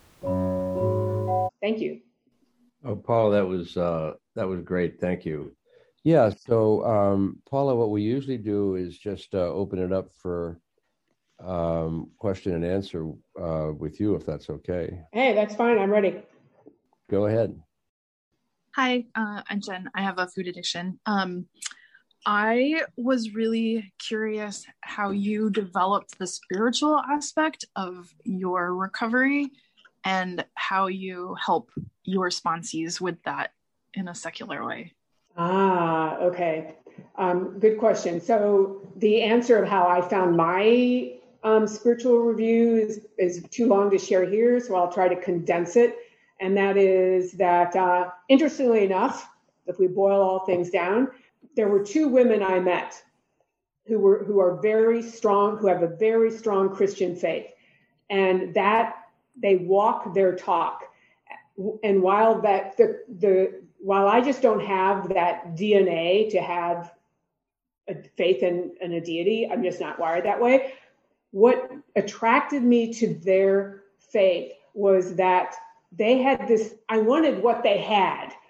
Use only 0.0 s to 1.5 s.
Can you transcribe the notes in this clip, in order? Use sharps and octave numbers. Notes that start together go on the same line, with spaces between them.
F#2 C#5 B5
G#2 F#4 C#5 B5
C#5 F#5 B5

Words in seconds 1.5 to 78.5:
Thank you oh paul that was uh, that was great thank you yeah so um, paula what we usually do is just uh, open it up for um, question and answer uh, with you, if that's okay. Hey, that's fine. I'm ready. Go ahead. Hi, uh, I'm Jen. I have a food addiction. Um, I was really curious how you developed the spiritual aspect of your recovery and how you help your sponsees with that in a secular way. Ah, okay. Um, good question. So, the answer of how I found my um, spiritual review is, is too long to share here, so I'll try to condense it. And that is that, uh, interestingly enough, if we boil all things down, there were two women I met who were who are very strong, who have a very strong Christian faith, and that they walk their talk. And while that the the while I just don't have that DNA to have a faith in, in a deity, I'm just not wired that way what attracted me to their faith was that they had this, I wanted what they had.